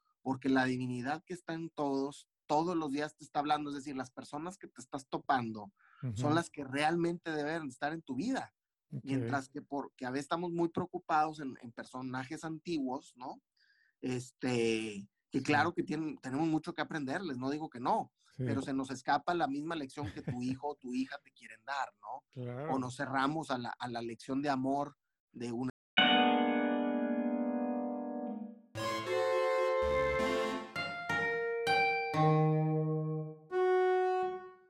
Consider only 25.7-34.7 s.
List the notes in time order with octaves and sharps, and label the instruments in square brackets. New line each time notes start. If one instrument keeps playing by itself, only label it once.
[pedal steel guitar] G#3 A#3 B3 D4 F#5
[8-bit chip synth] A2 C#5 C6
[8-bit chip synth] F#4 [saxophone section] A4 C5
[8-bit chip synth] C#2
A3 C4 F4
[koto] F5
A#4
G5
D#3
[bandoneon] F#4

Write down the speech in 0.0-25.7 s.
porque la divinidad que está en todos todos los días te está hablando, es decir, las personas que te estás topando son las que realmente deben estar en tu vida. Mientras que porque a veces estamos muy preocupados en, personajes antiguos, ¿no? Este, que claro que tienen, tenemos mucho que aprenderles, no digo que no, pero se nos escapa la misma lección que tu hijo o tu hija te quieren dar, ¿no? O nos cerramos a la, a la, lección de amor de un